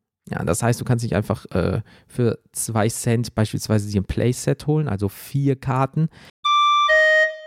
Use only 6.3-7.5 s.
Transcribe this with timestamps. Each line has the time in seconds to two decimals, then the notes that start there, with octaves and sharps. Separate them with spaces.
6.44 D6
6.88 D#5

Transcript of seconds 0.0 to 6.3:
Ja, das heißt, du kannst nicht einfach äh, für zwei Cent beispielsweise dir ein Playset holen, also vier Karten